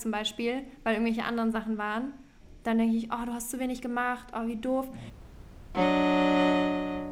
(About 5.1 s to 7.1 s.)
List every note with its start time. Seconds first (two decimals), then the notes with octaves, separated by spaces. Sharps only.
5.74 F#3 D4 D#5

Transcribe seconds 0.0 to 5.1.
zum Beispiel, weil irgendwelche anderen Sachen waren. Dann denke ich, oh, du hast zu wenig gemacht, oh, wie doof.